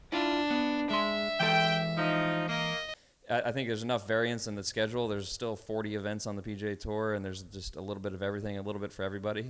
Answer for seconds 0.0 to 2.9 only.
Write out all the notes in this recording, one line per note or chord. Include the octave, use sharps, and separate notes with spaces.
D4 E4 F4
B3
G#3 E5 C6
E3 G#3 A4 G5
F3 D#4
A#3 D#5